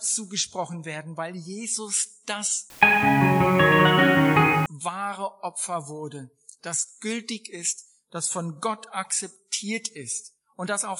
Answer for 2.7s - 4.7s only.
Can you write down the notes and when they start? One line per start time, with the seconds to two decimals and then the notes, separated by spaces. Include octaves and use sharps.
2.83 G#3 G#5
3.03 C#3
3.21 F#3
3.40 F#3
3.59 D#3 C#5
3.72 C#5
3.79 F#3
3.85 F#5
3.98 C#4 F#4
4.17 D#3
4.36 D#3 G#4